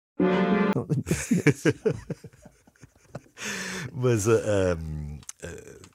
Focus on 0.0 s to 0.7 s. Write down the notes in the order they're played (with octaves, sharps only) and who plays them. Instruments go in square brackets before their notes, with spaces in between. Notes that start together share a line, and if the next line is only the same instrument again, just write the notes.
[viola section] D3 F3 A#3 D4 F4 [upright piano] F#3
[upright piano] G3
G#3